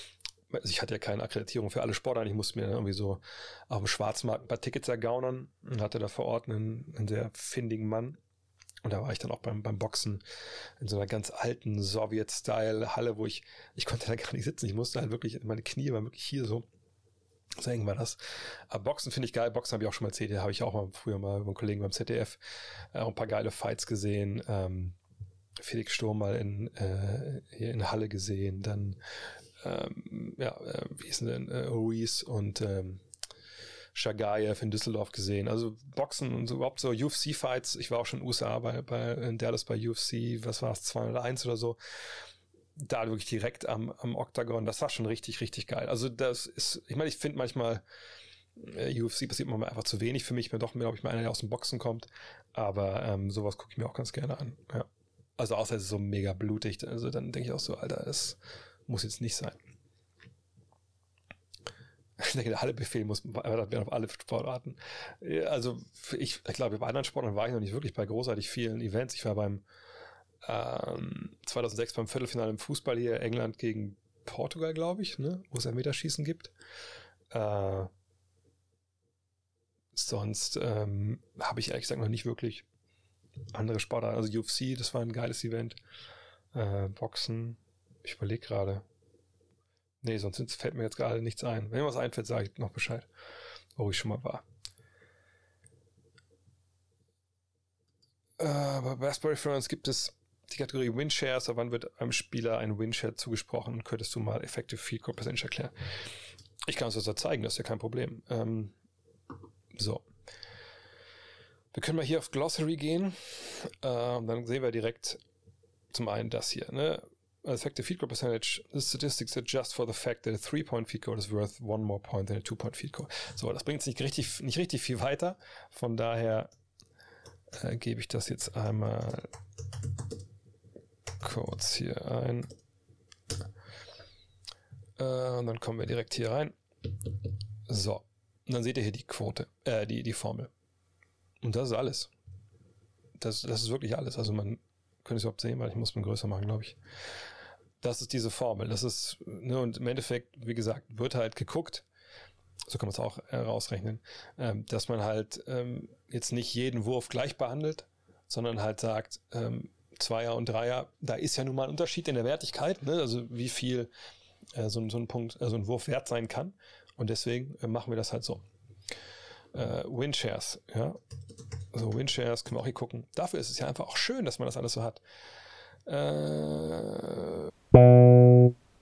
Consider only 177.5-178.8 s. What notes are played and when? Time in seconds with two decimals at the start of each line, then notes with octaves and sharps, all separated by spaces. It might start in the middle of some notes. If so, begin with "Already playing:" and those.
177.74 B2